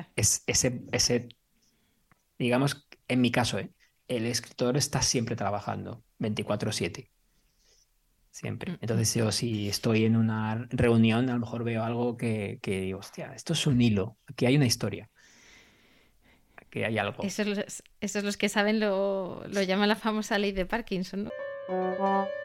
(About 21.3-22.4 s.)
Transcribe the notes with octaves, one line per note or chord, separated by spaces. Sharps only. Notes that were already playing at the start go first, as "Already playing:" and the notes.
Already playing: C5 D5
C#5
F#3 C#5
D5
C#5
G3
D5
C#5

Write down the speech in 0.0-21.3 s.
es, ese, ese, digamos, en mi caso, eh, el escritor está siempre trabajando 24/7. Siempre. Mm, Entonces, mm. yo si estoy en una reunión, a lo mejor veo algo que, que digo, hostia, esto es un hilo, aquí hay una historia. Aquí hay algo. Esos, los, esos los que saben lo, lo llaman la famosa ley de Parkinson, ¿no?